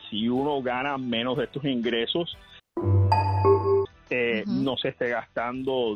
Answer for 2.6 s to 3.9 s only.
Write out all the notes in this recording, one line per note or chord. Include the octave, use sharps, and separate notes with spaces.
G2 F4
A5
G4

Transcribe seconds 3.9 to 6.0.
eh, no se esté gastando